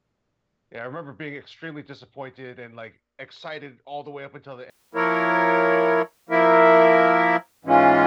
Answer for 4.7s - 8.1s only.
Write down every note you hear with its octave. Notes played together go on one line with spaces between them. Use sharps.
F3 A#3 E4 A#4 C#5
F3 A#3 E4 A#4 E5
G#2 E3 G#3 C#4 F4